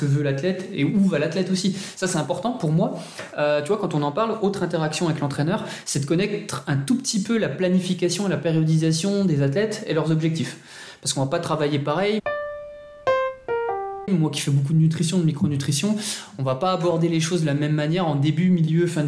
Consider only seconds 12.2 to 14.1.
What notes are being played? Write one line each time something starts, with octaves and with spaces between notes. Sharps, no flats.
D5
C5
A#4
G4